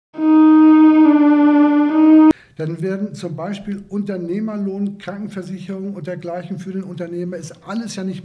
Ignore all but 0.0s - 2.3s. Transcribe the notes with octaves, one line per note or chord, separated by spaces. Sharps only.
D#4
D4
D#4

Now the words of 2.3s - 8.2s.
Dann werden zum Beispiel Unternehmerlohn, Krankenversicherung und dergleichen für den Unternehmer ist alles ja nicht